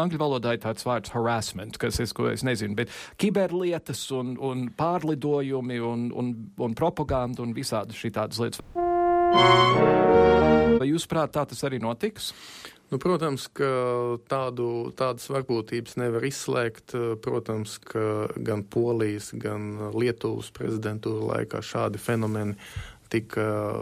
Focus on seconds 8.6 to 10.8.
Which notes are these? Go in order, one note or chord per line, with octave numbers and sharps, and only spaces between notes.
F4
B2 F#3 C6 C#6
D#3 F#3 A3
D#2 A#3 A#4
D#3